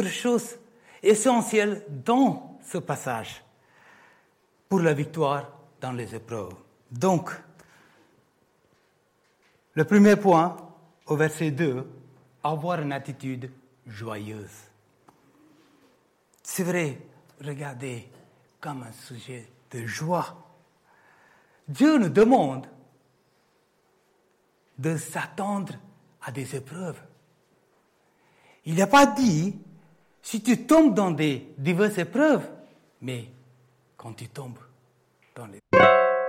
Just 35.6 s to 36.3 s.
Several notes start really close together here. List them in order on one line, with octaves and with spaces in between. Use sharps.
C5 C#5 F#5 E5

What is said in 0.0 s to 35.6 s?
choses essentielles dans ce passage pour la victoire dans les épreuves. Donc, le premier point, au verset 2, avoir une attitude joyeuse. C'est vrai, regardez comme un sujet de joie. Dieu nous demande de s'attendre à des épreuves. Il n'a pas dit, si tu tombes dans des diverses épreuves, mais quand tu tombes dans les